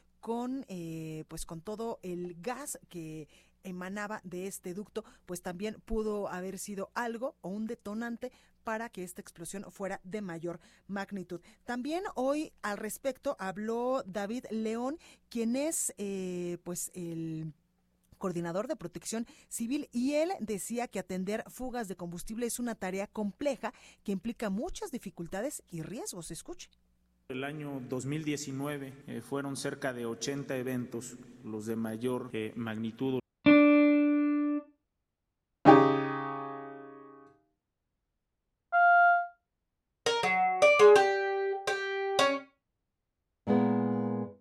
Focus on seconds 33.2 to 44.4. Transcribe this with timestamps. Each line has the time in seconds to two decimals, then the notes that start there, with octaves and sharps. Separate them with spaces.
33.46 D4
35.65 C#3 D#4 G4
38.73 F5
40.06 A#4
40.23 F#3
40.62 D5
40.79 G#3
40.96 G4
41.67 G4
42.19 C#4
43.47 A#2 G#3 A#3 B3 E4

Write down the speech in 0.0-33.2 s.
con eh, pues con todo el gas que emanaba de este ducto, pues también pudo haber sido algo o un detonante para que esta explosión fuera de mayor magnitud. También hoy al respecto habló David León, quien es eh, pues el coordinador de protección civil, y él decía que atender fugas de combustible es una tarea compleja que implica muchas dificultades y riesgos. Escuche El año 2019 eh, fueron cerca de 80 eventos, los de mayor eh, magnitud o